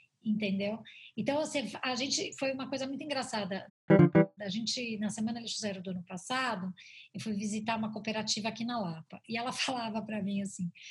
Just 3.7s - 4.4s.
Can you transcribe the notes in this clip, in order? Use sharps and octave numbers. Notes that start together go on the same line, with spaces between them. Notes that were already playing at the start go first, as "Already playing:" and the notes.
E3 G3
D3 F3
E3 G3